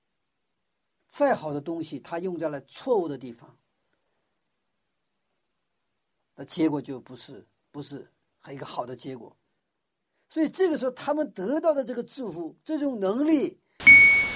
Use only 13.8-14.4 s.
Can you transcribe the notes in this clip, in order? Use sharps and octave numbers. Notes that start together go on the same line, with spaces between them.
C#7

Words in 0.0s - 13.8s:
再好的东西，他用在了错误的地方，那结果就不是不是一个好的结果。所以这个时候，他们得到的这个祝福，这种能力，